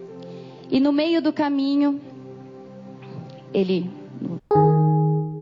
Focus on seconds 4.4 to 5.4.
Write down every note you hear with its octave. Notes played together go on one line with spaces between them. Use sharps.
D#3 G#4